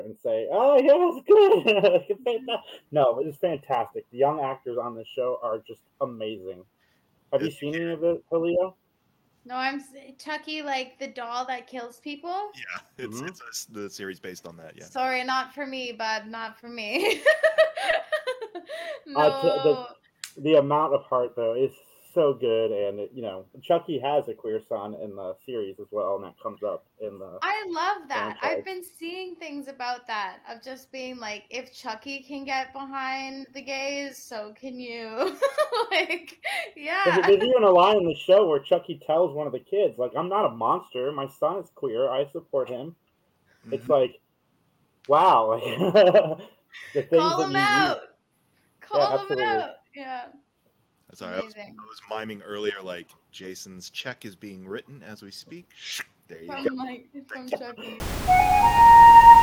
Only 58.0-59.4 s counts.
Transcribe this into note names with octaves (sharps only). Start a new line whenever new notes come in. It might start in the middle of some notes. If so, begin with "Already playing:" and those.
F#5
G#5
G#5
A#5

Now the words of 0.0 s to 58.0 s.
and say oh yeah it's good It's fantastic." no it's fantastic the young actors on this show are just amazing have you seen any of it Julio? No, I'm s- Chucky, like the doll that kills people. Yeah, it's Mhm. it's a s the series based on that. Yeah. Sorry, not for me, bud. Not for me. no. Uh, t- the amount of heart though is so good and you know chucky has a queer son in the series as well and that comes up in the I love that. franchise. I've been seeing things about that of just being like, if Chucky can get behind the gays, so can you. like, yeah. There's, there's even a line in the show where Chucky tells one of the kids, like, I'm not a monster. My son is queer. I support him. It's Mhm. like, wow. The things Call that him you out. Call him absolutely. out. Yeah. Sorry, I was, I was miming earlier, like Jason's check is being written as we speak. There you go. From like from Chucky,